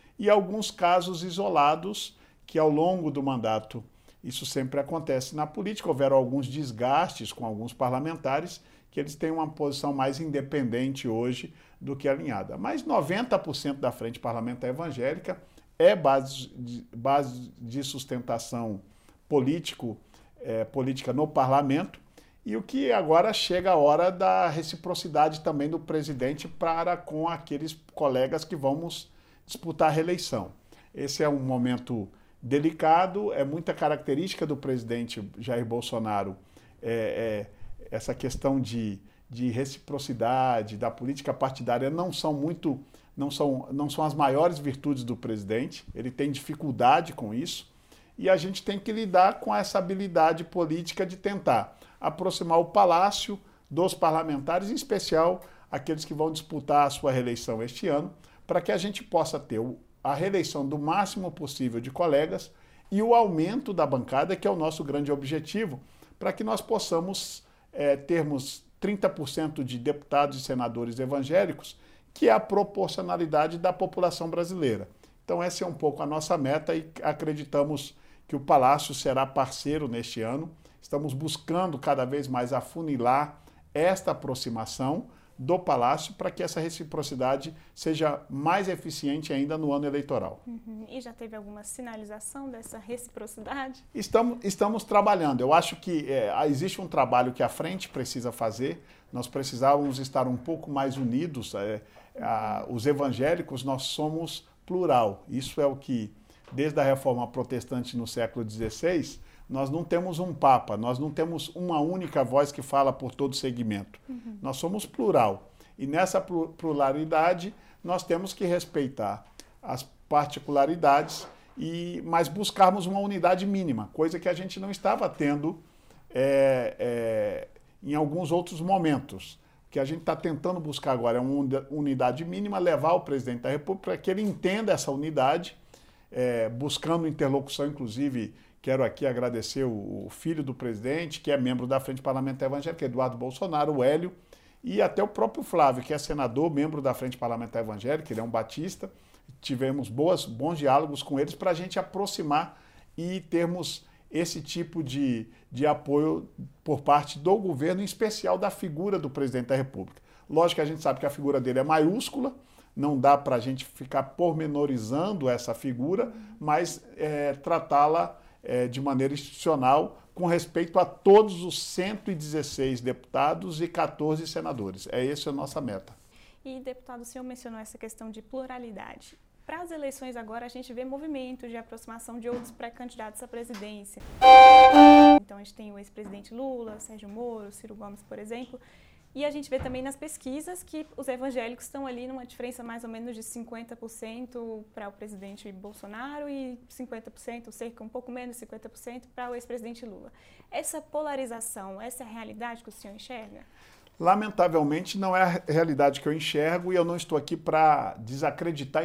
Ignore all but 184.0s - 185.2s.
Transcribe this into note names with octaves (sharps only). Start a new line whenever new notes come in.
C5 G5
D4 G5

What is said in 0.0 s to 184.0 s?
e alguns casos isolados que ao longo do mandato isso sempre acontece na política. Houveram alguns desgastes com alguns parlamentares que eles têm uma posição mais independente hoje do que alinhada. Mas 90% da frente parlamentar evangélica é base de, base de sustentação político, é, política no parlamento. E o que agora chega a hora da reciprocidade também do presidente para com aqueles colegas que vamos disputar a reeleição. Esse é um momento delicado, é muita característica do presidente Jair Bolsonaro é, é, essa questão de, de reciprocidade, da política partidária não são muito, não são, não são as maiores virtudes do presidente, ele tem dificuldade com isso, e a gente tem que lidar com essa habilidade política de tentar aproximar o palácio dos parlamentares, em especial aqueles que vão disputar a sua reeleição este ano, para que a gente possa ter o, a reeleição do máximo possível de colegas e o aumento da bancada, que é o nosso grande objetivo, para que nós possamos é, termos 30% de deputados e senadores evangélicos, que é a proporcionalidade da população brasileira. Então, essa é um pouco a nossa meta e acreditamos que o Palácio será parceiro neste ano. Estamos buscando cada vez mais afunilar esta aproximação do Palácio para que essa reciprocidade seja mais eficiente ainda no ano eleitoral. Uhum. E já teve alguma sinalização dessa reciprocidade? Estamos, estamos trabalhando. Eu acho que é, existe um trabalho que a frente precisa fazer. Nós precisávamos estar um pouco mais unidos. É, a, os evangélicos, nós somos plural. Isso é o que, desde a reforma protestante no século XVI, nós não temos um papa, nós não temos uma única voz que fala por todo segmento. Uhum. Nós somos plural. E nessa pluralidade, nós temos que respeitar as particularidades, e mas buscarmos uma unidade mínima, coisa que a gente não estava tendo é, é, em alguns outros momentos. O que a gente está tentando buscar agora é uma unidade mínima, levar o presidente da República para que ele entenda essa unidade, é, buscando interlocução, inclusive Quero aqui agradecer o filho do presidente, que é membro da Frente Parlamentar Evangélica, Eduardo Bolsonaro, o Hélio, e até o próprio Flávio, que é senador, membro da Frente Parlamentar Evangélica, ele é um batista. Tivemos boas, bons diálogos com eles para a gente aproximar e termos esse tipo de, de apoio por parte do governo, em especial da figura do presidente da República. Lógico que a gente sabe que a figura dele é maiúscula, não dá para a gente ficar pormenorizando essa figura, mas é, tratá-la é, de maneira institucional com respeito a todos os 116 deputados e 14 senadores. É essa a nossa meta. E, deputado, o senhor mencionou essa questão de pluralidade. Para as eleições agora, a gente vê movimentos de aproximação de outros pré-candidatos à presidência.